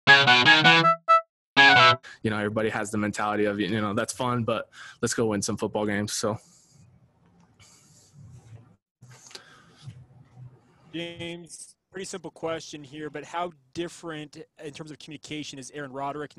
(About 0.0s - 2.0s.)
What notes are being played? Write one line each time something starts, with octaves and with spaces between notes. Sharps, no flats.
C#3 G#5
B2 F#5
D#3 G#5
E3 F#5
E5
E5
C#3 G#5
F#5
B2 E5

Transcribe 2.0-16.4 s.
you know everybody has the mentality of you know that's fun, but let's go win some football games. So. James, pretty simple question here, but how different in terms of communication is Aaron Roderick